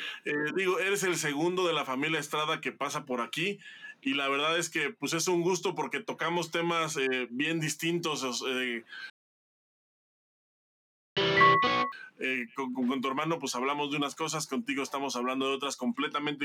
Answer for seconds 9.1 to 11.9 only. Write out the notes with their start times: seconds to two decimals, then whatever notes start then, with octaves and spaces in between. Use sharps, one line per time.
11.18 E3 G3
11.37 C#6 B6
11.64 B3 C#5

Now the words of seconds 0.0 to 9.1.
eh, digo, eres el segundo de la familia Estrada que pasa por aquí y la verdad es que pues es un gusto porque tocamos temas eh, bien distintos. Eh,